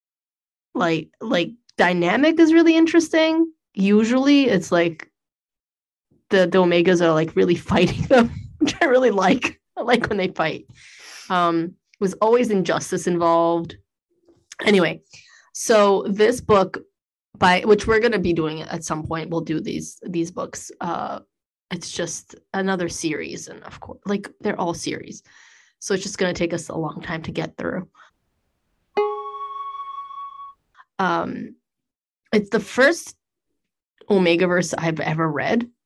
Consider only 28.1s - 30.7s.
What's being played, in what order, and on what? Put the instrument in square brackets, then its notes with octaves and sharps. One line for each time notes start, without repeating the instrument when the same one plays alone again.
[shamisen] G#4 [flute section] C#6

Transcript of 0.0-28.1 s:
like like dynamic is really interesting. Usually it's like the the omegas are like really fighting them, which I really like. I like when they fight. Um, was always injustice involved. Anyway, so this book by which we're going to be doing at some point we'll do these these books uh it's just another series and of course like they're all series. So it's just going to take us a long time to get through.